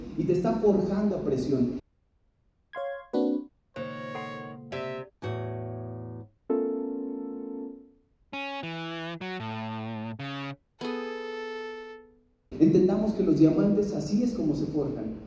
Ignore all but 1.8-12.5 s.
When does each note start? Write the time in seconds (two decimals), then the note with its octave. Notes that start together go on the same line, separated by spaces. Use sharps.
2.73 C#5 F5 C6 G#6
3.13 A#3 C4 D4 F#4 B4
3.76 C#2 A#2 D#3 C5 C#5
4.15 A4 F#5 C6
4.72 C3 D5 E5
5.22 E2 A2 F#4
6.49 A3 B3 C#4 F4 A4 A#4
8.33 C#4
8.63 E3
9.21 F#3
9.40 A2
10.19 C#3
10.81 B3 G#4 A4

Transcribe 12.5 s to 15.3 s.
Entendamos que los diamantes así es como se forjan.